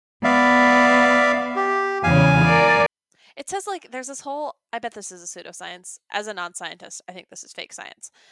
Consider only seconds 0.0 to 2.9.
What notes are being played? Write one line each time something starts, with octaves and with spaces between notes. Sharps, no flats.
B3 D5 E5 F5
G4
E2 C#3 F5 G#5
A#4 D5